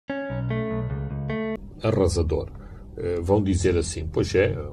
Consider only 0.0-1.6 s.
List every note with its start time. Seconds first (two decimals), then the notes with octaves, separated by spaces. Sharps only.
0.10 C#4
0.30 B1
0.50 A3
0.71 B1
0.90 C#2
1.11 C#2
1.30 A3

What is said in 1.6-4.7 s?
arrasador. Eh, vão dizer assim, pois é,